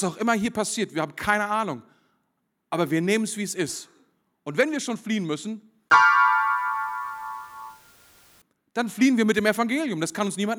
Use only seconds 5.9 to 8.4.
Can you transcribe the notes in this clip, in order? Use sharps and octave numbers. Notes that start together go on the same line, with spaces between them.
A5 B5 C#6 D6 F6 G6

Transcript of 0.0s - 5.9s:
auch immer hier passiert, wir haben keine Ahnung. Aber wir nehmen es, wie es ist. Und wenn wir schon fliehen müssen,